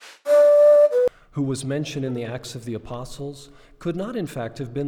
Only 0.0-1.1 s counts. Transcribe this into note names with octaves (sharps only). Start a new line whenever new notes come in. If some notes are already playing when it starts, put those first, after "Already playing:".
D5
B4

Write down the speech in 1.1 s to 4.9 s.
who was mentioned in the Acts of the Apostles, could not in fact have been